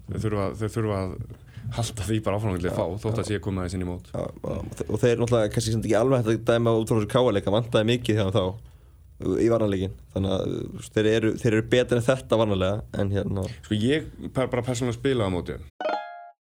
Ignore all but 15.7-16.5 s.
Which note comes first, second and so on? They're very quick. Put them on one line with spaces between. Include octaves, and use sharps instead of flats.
F#5 D#5 F5 G#5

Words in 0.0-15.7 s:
Þeir þurfa, þeir þurfa að halda því bara áframlega að fá, þótt að sé að koma aðeins inn í mót. Já, og og þeir náttúrulega kannski sem ekki alveg hægt að dæma út frá þessu káaleika vantaði mikið þeim þá í varnarleikin þannig að þeir eru, þeir eru betur en þetta varnarlega en hérna Sko ég bara persónulega spilaði á móti.